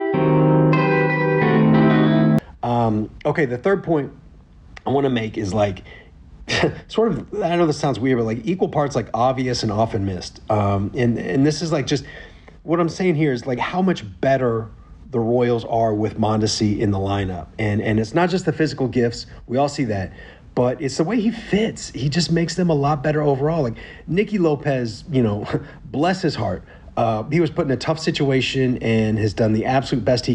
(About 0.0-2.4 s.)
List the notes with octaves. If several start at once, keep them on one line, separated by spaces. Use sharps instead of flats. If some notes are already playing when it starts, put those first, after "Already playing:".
Already playing: E4 G4
D#3 F#3 C4
C5
G4 B4
G4 B4
D#3 A3 C4 F#4 A4
E4 G4
D#4 F#4
E4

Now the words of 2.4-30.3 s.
Um, okay, the third point I want to make is like sort of I know this sounds weird, but like equal parts like obvious and often missed. Um, and and this is like just what I'm saying here is like how much better the Royals are with Mondesi in the lineup. And and it's not just the physical gifts. We all see that but it's the way he fits. He just makes them a lot better overall. Like Nicky Lopez, you know, bless his heart. Uh, he was put in a tough situation and has done the absolute best he